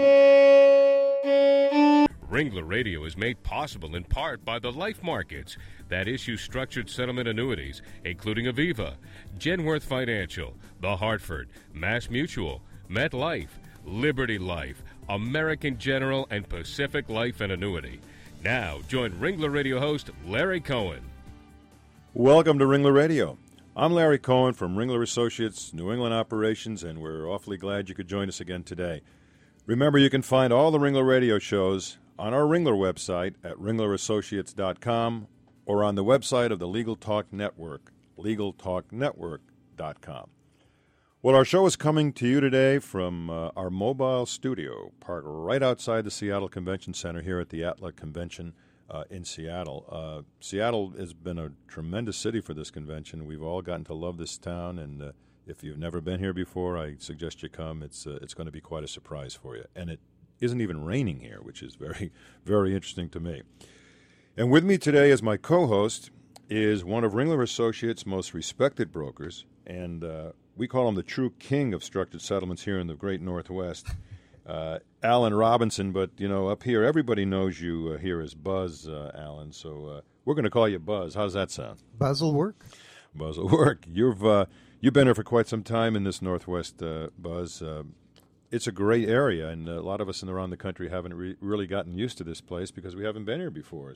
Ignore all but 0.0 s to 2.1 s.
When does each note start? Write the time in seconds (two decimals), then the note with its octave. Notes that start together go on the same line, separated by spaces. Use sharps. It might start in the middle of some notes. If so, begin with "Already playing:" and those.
Already playing: C#4
1.23 C#4
1.72 D4